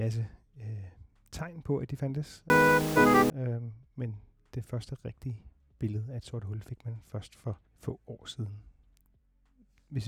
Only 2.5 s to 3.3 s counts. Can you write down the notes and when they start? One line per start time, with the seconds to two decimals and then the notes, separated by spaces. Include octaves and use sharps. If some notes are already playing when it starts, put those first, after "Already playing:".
Already playing: D#3 G#3 B3 B4
2.96 B2 G#3 B3 D#4 B4
3.05 G#4
3.13 G4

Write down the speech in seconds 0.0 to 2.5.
masse øh, tegn på, at de fandtes.